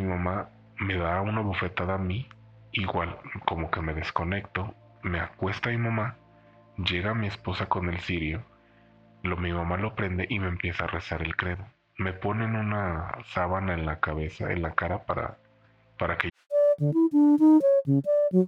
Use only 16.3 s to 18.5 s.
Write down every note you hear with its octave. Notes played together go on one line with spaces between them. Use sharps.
D5
D3
E4
D4
D#4
C#5
C#3
D5
F#3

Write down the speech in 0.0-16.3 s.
mamá me da una bofetada a mí Igual, como que me desconecto, me acuesta mi mamá, llega mi esposa con el cirio, lo, mi mamá lo prende y me empieza a rezar el credo. Me ponen una sábana en la cabeza, en la cara para, para que